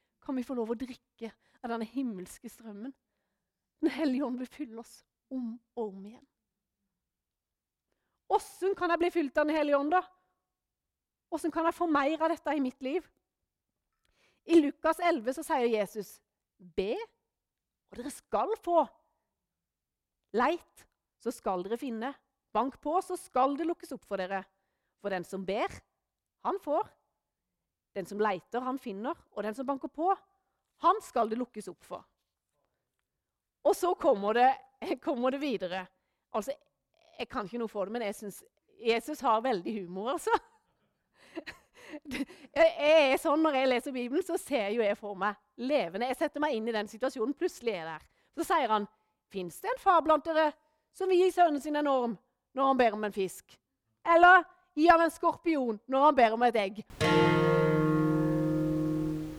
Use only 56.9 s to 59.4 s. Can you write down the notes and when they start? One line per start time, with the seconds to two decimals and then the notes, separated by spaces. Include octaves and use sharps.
57.01 D#3 F3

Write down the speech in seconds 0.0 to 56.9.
kan vi få lov å drikke av denne himmelske strømmen. Den hellige ånd vil fylle oss om og om igjen. Åssen kan jeg bli fylt av Den hellige ånd, da? Åssen kan jeg få mer av dette i mitt liv? I Lukas 11 så sier Jesus, 'Be, og dere skal få.' Leit, så skal dere finne. Bank på, så skal det lukkes opp for dere. For den som ber, han får. Den som leiter, han finner. Og den som banker på, han skal det lukkes opp for. Og så kommer det, kommer det videre. Altså, Jeg kan ikke noe for det, men jeg syns Jesus har veldig humor, altså. Jeg er sånn Når jeg leser Bibelen, så ser jo jeg for meg levende. Jeg setter meg inn i den situasjonen. Plutselig er jeg der. Så sier han, 'Fins det en far blant dere som vil gi sønnen sin en orm når han ber om en fisk?' Eller gi ham en skorpion når han ber om et egg.